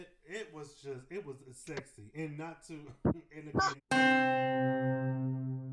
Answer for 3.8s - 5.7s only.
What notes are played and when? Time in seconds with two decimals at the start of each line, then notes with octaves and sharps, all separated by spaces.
3.91 C3 C4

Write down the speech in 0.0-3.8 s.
it, it was just it was sexy, and not to and again